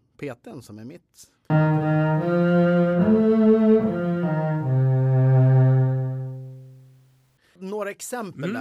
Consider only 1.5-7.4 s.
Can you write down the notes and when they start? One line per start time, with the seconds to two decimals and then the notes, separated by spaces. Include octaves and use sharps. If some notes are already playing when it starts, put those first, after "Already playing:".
Already playing: D#3
1.80 D#3
2.20 F3
3.02 A3
3.84 F3
4.23 D#3
4.65 C3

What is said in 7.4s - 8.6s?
några exempel mm.